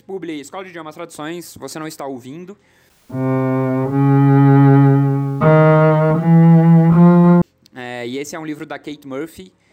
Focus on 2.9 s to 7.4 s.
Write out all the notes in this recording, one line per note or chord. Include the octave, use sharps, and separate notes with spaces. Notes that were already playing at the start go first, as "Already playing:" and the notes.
C3
C#3
D#3
E3
F3